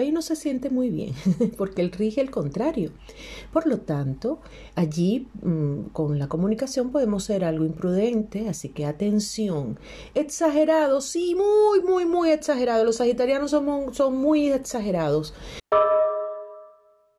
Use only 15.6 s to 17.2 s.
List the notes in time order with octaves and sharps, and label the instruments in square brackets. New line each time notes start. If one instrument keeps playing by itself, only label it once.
[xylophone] G#4 D#5 B5 D6 E6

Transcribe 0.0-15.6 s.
Ahí no se siente muy bien, porque él rige el contrario. Por lo tanto, allí mm, con la comunicación podemos ser algo imprudente, así que atención. Exagerado, sí, muy, muy, muy exagerado. Los sagitarianos son, son muy exagerados.